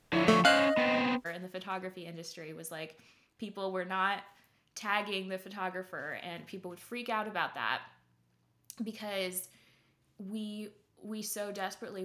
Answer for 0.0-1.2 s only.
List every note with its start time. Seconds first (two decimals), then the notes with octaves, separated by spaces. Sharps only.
0.13 D3 F3 E4 C#5
0.28 A3 C#6
0.45 C#4 C5 D#5 F5 F#6
0.77 B3 C4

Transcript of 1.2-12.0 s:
in the photography industry was like people were not tagging the photographer and people would freak out about that because we we so desperately